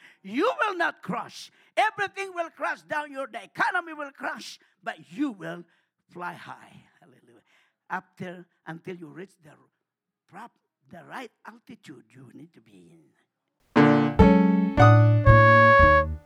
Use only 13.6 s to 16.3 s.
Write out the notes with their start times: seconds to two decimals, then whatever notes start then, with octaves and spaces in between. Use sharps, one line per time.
13.76 A#2 D3
14.19 F#3 G#3 C#4 A4
14.77 A2 D4 F#5 D#6
15.26 A2 A#3 C#5
15.79 D#2 D#4